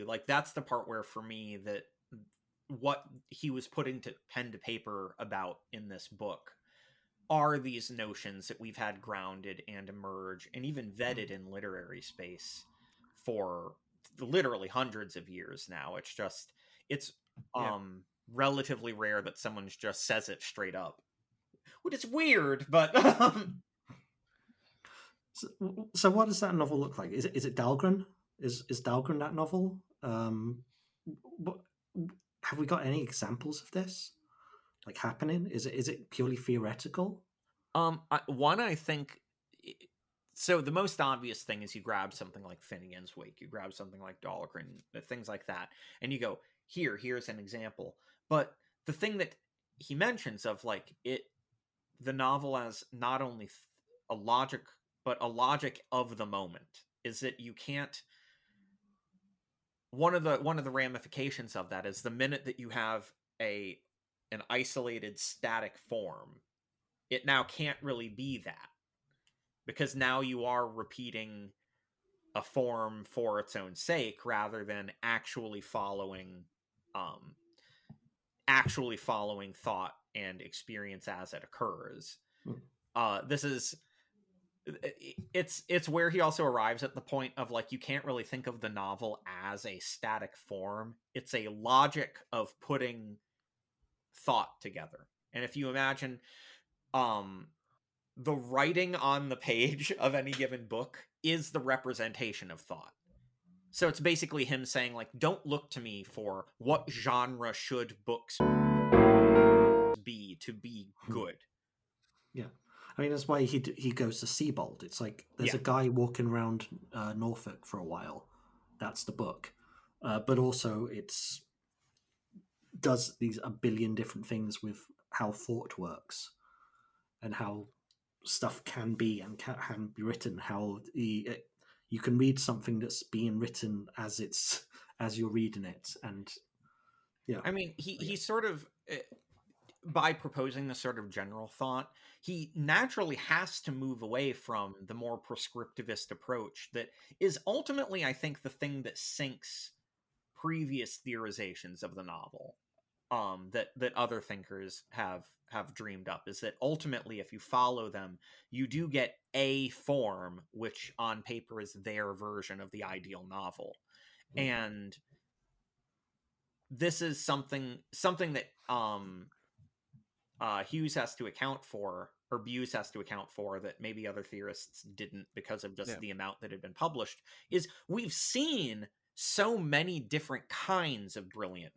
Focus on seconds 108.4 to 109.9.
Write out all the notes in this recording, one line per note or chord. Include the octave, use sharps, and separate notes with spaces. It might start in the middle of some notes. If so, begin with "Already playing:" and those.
Already playing: D2 D3 F#3 B3 B4
A1 A2 F#3 A#3
A#4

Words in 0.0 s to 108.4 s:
Like that's the part where, for me, that what he was putting to pen to paper about in this book are these notions that we've had grounded and emerge and even vetted in literary space for literally hundreds of years now it's just it's Yeah. um relatively rare that someone just says it straight up which is weird but um, So, so what does that novel look like? Is it is it Dhalgren? Is is Dhalgren that novel? Um, what have we got any examples of this like happening? Is it is it purely theoretical? Um, I, one I think. So the most obvious thing is you grab something like Finnegans Wake, you grab something like Dhalgren, things like that, and you go here. Here's an example. But the thing that he mentions of like it, the novel as not only a logic, but a logic of the moment is that you can't. One of the one of the ramifications of that is the minute that you have a an isolated static form it now can't really be that because now you are repeating a form for its own sake rather than actually following um actually following thought and experience as it occurs Hmm. uh this is it's it's where he also arrives at the point of like you can't really think of the novel as a static form. It's a logic of putting thought together. And if you imagine um the writing on the page of any given book is the representation of thought. So it's basically him saying like don't look to me for what genre should books